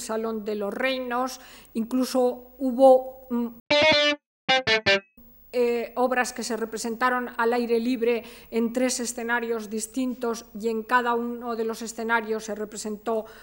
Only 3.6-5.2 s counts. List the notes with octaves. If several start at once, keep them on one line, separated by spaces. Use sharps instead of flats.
D4
D#4
D4
C4
A3
G3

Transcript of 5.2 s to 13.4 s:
eh, obras que se representaron al aire libre en tres escenarios distintos y en cada uno de los escenarios se representó